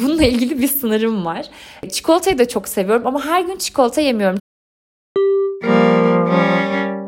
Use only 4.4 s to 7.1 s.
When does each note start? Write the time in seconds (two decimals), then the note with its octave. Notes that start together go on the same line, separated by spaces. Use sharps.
5.16 G4
5.64 F3 G3 A#3 A#4
6.28 G3 C#4